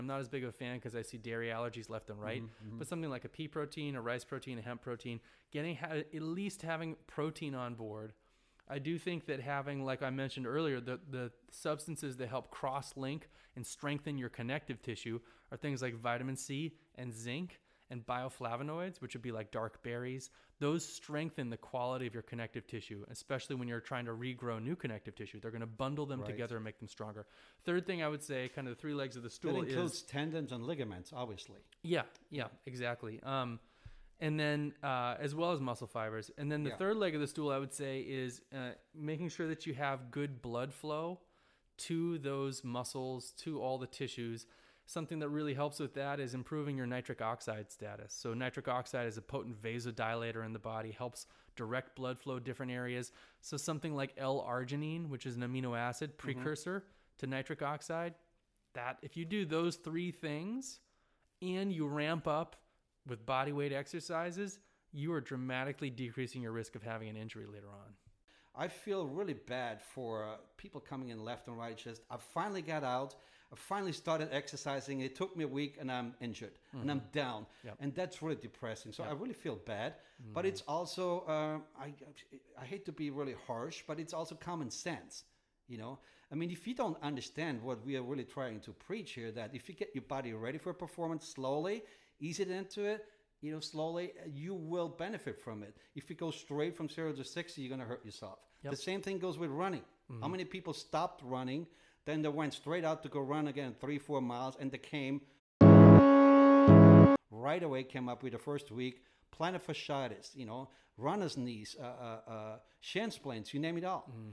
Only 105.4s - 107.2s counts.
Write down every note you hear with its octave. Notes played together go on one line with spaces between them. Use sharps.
G#2 E3 C#4
G#2 E3